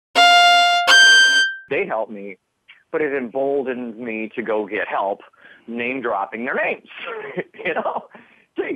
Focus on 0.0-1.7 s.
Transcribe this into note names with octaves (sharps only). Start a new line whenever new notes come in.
F5
G6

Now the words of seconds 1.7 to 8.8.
they helped me, but it emboldened me to go get help, name dropping their names. you know, gee,